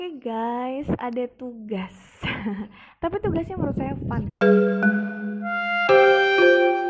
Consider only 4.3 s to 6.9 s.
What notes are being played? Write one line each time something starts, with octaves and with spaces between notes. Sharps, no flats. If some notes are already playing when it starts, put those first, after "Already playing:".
G3 G#4 B4
G#3
F5
G4 C5 G5 D6
F4 C5